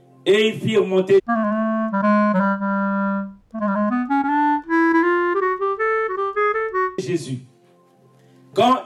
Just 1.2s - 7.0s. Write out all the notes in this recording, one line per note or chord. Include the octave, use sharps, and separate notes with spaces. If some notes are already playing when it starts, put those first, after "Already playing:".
A#3
A3
G#3
A3
G3
G#3
F#3
G3
G3
A3
G#3
G3
G#3
B3
C#4
C#4
D4
E4
E4
F4
G4
F#4
G4
A4
F#4
G4
G#4
A4
F#4